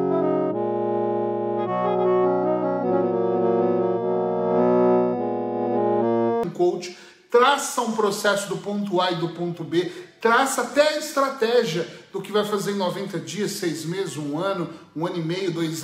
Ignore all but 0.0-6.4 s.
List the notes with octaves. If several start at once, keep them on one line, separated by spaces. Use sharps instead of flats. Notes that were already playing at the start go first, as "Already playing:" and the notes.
Already playing: C#3 F#3
E4
D#4
A#2 G#3
G#4
B2 F#3 F#4
G#4
G#4
F#4
C#4
D#4
C#4
A#2 F#3 B3
C#4
B3
A#3
B3
A#3
B3
A#3
B2 F#3
B3
A#2 G#3
G#3
A#3